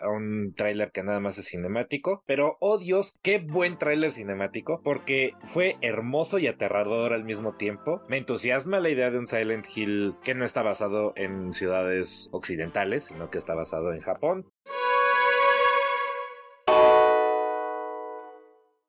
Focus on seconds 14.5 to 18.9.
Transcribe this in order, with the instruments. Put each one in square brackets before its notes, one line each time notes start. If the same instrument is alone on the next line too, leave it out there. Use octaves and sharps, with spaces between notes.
[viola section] B4 C#5
[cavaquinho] D#4 F#4 A4 B4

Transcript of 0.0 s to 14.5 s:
a un tráiler que nada más es cinemático, pero oh Dios, qué buen tráiler cinemático, porque fue hermoso y aterrador al mismo tiempo. Me entusiasma la idea de un Silent Hill que no está basado en ciudades occidentales, sino que está basado en Japón.